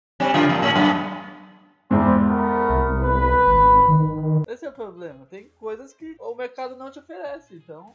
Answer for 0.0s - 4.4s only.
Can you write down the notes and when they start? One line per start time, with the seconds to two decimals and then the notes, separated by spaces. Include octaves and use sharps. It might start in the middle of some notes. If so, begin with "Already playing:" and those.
0.20 G3 C4 C#5
0.34 G2 C#3 F4
0.49 E2 G2 A#2
0.62 A2 C#4
0.75 F#2 B3
1.91 E2 G#2 G3 C4
2.24 A3 B3 A#4
2.70 C2
3.00 B4
3.47 G#1
3.88 D#3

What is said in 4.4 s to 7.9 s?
Esse é o problema. Tem coisas que o mercado não te oferece, então.